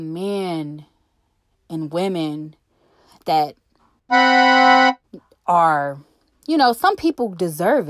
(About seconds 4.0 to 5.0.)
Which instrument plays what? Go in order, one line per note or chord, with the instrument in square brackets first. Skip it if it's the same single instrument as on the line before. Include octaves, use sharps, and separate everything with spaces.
[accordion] C4 F#5 B5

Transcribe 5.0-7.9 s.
are, you know, some people deserve